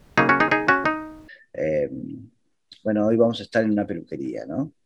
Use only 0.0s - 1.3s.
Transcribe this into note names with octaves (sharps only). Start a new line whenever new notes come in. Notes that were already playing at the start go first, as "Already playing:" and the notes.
C#3 F#3 A#3 D#4 G#4
C#4 F#4
D#4 G#4
D#4 G#4
C#4 F#4
D#4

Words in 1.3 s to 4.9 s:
Eh, bueno, hoy vamos a estar en una peluquería, ¿no?